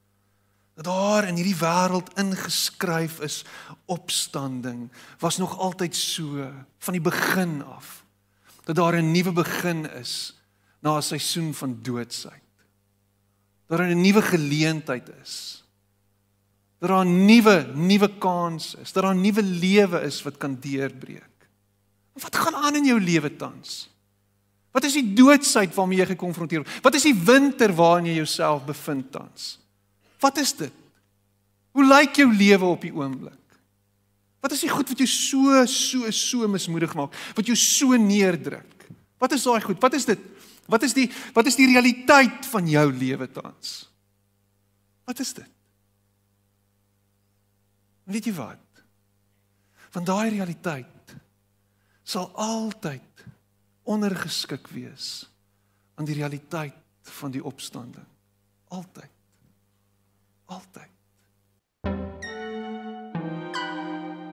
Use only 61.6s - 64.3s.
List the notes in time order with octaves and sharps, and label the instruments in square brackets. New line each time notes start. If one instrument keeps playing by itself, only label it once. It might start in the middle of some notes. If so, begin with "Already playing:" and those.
[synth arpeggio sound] E2 G3 C4
[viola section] A3 F#5 [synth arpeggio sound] A#6
[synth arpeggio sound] E3 [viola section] F3 D#4 G5
[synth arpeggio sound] B5 F#6 G6